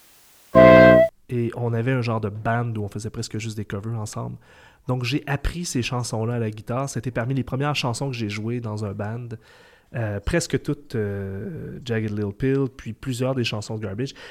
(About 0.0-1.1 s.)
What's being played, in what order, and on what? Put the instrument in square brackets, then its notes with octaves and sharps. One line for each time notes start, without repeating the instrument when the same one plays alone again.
[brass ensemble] B1 C5 [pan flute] E5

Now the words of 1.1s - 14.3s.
Et on avait un genre de band où on faisait presque juste des covers ensemble. Donc, j'ai appris ces chansons-là à la guitare. C'était parmi les premières chansons que j'ai jouées dans un band. Euh, presque toutes euh, Jagged Little Pill, puis plusieurs des chansons de Garbage.